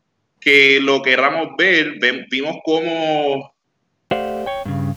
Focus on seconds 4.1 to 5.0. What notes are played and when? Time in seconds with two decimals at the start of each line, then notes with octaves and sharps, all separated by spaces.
4.11 A3 G4 C5 D5 F5 F#5
4.46 C#5 G5
4.65 G2 C#3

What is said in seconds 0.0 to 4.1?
que lo queramos ver vimos como